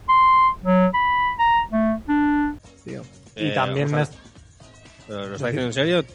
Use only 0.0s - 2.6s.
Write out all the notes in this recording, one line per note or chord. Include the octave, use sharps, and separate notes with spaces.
C6
F#3
B5
A#5
A3
D4